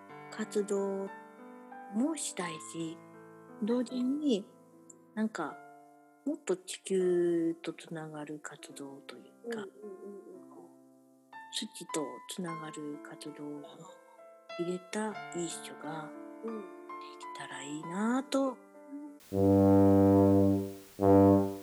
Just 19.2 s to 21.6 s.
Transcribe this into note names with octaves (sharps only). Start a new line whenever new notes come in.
G2
G2